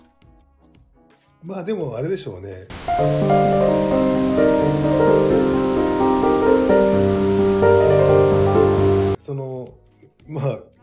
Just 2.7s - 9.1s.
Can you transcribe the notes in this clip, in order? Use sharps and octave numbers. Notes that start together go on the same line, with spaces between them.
F5
D3 C5 D#5
G3
D5 F5
G3
D5
C5 D#5
D#4
C4 C5 D#5
C4
D#5
D#4 A#4 D5
D3
D#4 D5
C5
A#4
G3 A4 C5
C4 F4 A4
C4
D#4 F4
C4 D#4 G4
D#4 G4 A#4
A#4
C4 A4 C5
G3 A#4 D5
G2
G2
G3
G2 A#4 D5
D#5
D3 D5
C5
G2 G4 A#4
G2
G4
G2 F4 A4
G2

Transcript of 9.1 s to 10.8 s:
そのまあ